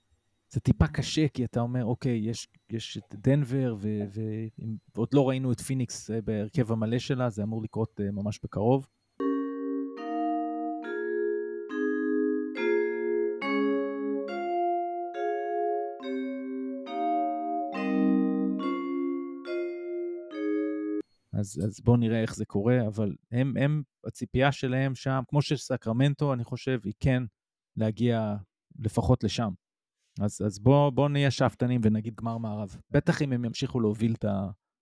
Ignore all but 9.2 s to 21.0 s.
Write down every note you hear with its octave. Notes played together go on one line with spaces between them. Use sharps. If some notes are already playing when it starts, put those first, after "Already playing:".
Already playing: C#4 G4 A#4
A#3 D#4 A#4 F5
A#3 F4 G#4
C4 D#4 G#4
A#3 F4 G#4 C5
G#3 C#4 G#4 C#5
F4 C5 F5
F4 G#4 C#5 F5
C4 G4 C#5
A#3 D#4 G4 C#5 F5
G3 C4 D#4 A#4 D#5
C#4 F4 C5
F4 C5 D#5
D#4 G#4 C#5